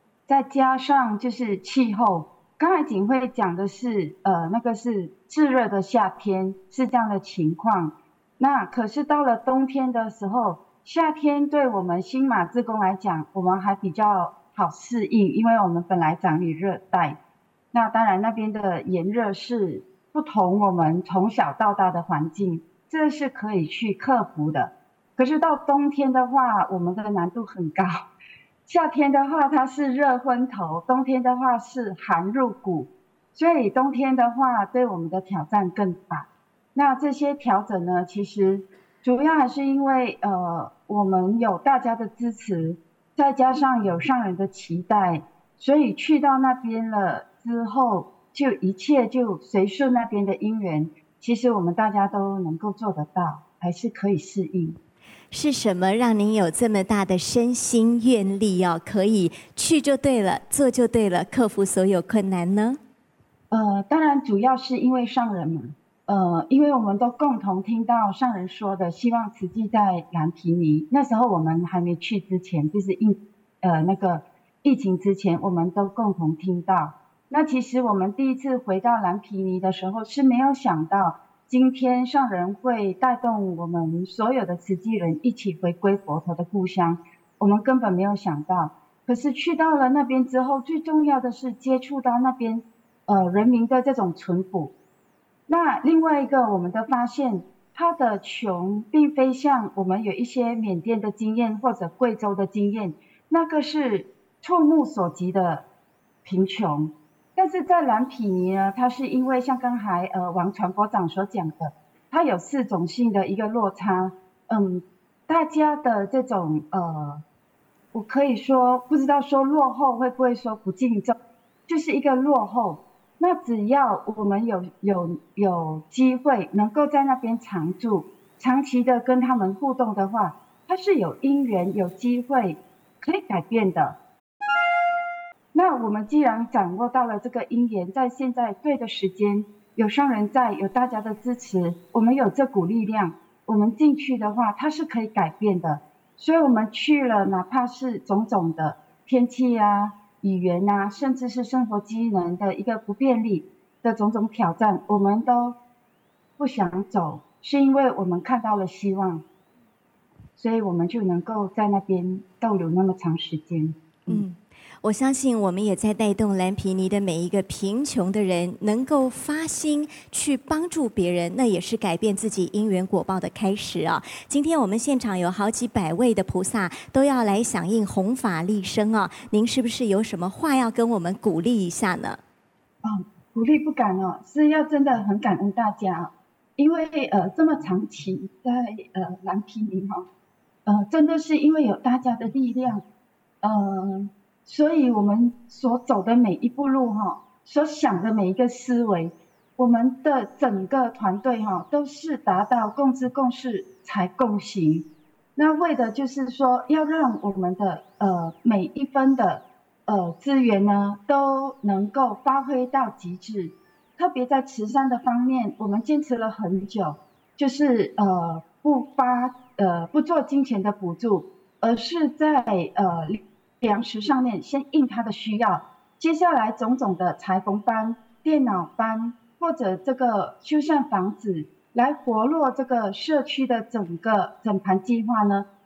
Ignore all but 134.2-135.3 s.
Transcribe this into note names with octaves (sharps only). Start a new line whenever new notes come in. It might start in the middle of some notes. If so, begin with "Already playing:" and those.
G#5
F6
F5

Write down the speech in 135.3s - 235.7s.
那我们既然掌握到了这个因缘，在现在对的时间，有上人在，有大家的支持，我们有这股力量，我们进去的话，它是可以改变的。所以我们去了，哪怕是种种的。天气啊，语言啊，甚至是生活机能的一个不便利的种种挑战，我们都不想走，是因为我们看到了希望，所以我们就能够在那边逗留那么长时间。嗯。我相信我们也在带动蓝皮尼的每一个贫穷的人，能够发心去帮助别人，那也是改变自己因缘果报的开始啊！今天我们现场有好几百位的菩萨都要来响应弘法利生啊！您是不是有什么话要跟我们鼓励一下呢？啊，鼓励不敢哦，是要真的很感恩大家，因为呃这么长期在呃蓝皮尼哈，呃真的是因为有大家的力量，嗯、呃。所以，我们所走的每一步路，哈，所想的每一个思维，我们的整个团队，哈，都是达到共知共识才共行。那为的就是说，要让我们的呃每一分的呃资源呢，都能够发挥到极致。特别在慈善的方面，我们坚持了很久，就是呃不发呃不做金钱的补助，而是在呃。粮食上面先应他的需要，接下来种种的裁缝班、电脑班或者这个修缮房子，来活络这个社区的整个整盘计划呢，